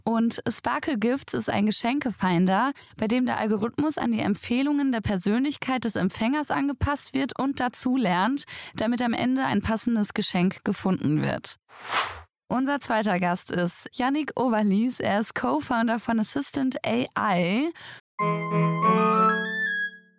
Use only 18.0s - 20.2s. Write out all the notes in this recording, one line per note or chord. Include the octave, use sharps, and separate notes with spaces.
E3 G#3 C6
C6
E3 G#3
C6
F#3 A3 C#6
D#6
E6
G#6
A6
G#6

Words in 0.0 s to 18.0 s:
Und Sparkle Gifts ist ein Geschenkefinder, bei dem der Algorithmus an die Empfehlungen der Persönlichkeit des Empfängers angepasst wird und dazu lernt, damit am Ende ein passendes Geschenk gefunden wird. Unser zweiter Gast ist Yannick Overlies. Er ist Co-Founder von Assistant AI